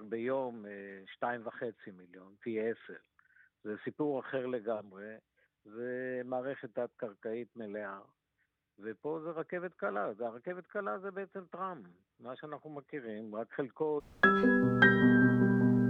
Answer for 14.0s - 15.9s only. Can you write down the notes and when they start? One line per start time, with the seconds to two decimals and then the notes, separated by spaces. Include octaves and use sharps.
14.23 G3 E6 G#6
14.43 B3
14.62 B2
14.82 G3 G6 A#6
15.02 B2
15.22 B2
15.41 G3
15.61 B2